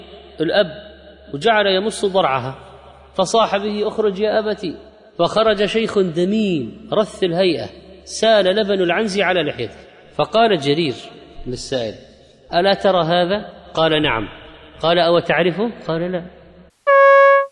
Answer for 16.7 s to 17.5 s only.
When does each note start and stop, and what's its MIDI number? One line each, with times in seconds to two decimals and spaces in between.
16.88 17.41 73